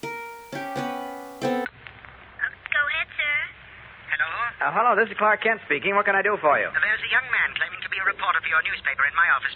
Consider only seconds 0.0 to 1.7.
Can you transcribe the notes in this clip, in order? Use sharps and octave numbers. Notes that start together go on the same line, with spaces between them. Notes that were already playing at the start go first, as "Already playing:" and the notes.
A#4
C#4 G4
B3 C#4 B4
B3 C4 A4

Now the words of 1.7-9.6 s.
go ahead, sir. Hello? Uh, hello, this is Clark Kent speaking. What can I do for you? There's a young man claiming to be a reporter for your newspaper in my office,